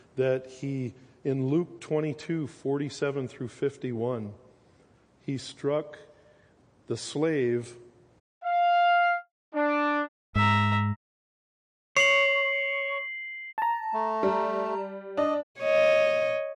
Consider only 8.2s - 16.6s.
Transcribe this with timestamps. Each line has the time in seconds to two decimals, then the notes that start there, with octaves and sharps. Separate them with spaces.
8.44 F5
9.55 D4
10.35 G#2 E5 A#5
11.97 C#5 C7 F#7
13.58 A5 A#5
13.93 A3
14.23 G3
15.17 D4 D#5
15.60 C#5 D#5